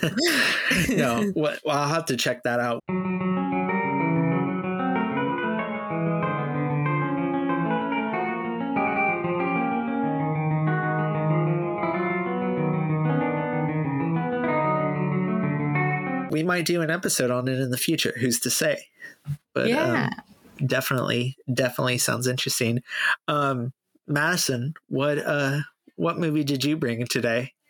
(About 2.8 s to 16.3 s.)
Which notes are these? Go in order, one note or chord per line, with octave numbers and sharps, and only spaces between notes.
F#3
F#3
F#3
C#4
F#3
G3 A#4
C#3
E3
C#3
F#3
F#3
F#3
C4
A3 A#4
C#3
B4
F3
B4
A3
G#3 C#5
G#3
E3
G#3
D3 C5
B3
D3
D3
F3 C5
C#4
F3
C#4
E3 C5
A3
B4
C#4
A#4
A3
F3 F#4
A#3
A#3
C#4
G#3 G4
F#4
G#3 G4
F3
F3
C#4 G4
A#3
A#3
C#4
D#3
D#3
D#3
D#3
G#3 F#4
D#3
G#3
D#3
F3
F3
G#3
F3
E4
F#3 F4
F#3
B3
F#3
D#3
D#3
D#3
B3 C#4
D#3 D4
B3
D#3
D#3
C#3
E3
B3
B3
E4
D3 D#4
F#3
D3
F#3
F#3
A3
D3
D3
F#3 F#4
F#3
C4